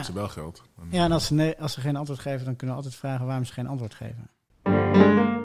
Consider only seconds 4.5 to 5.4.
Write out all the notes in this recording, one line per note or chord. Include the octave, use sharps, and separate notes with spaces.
G2 D3 F3 G3 A#3
G3
G#3
A#3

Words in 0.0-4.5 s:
Als ze wel geld. ja, en als ze, nee, als ze geen antwoord geven, dan kunnen we altijd vragen waarom ze geen antwoord geven.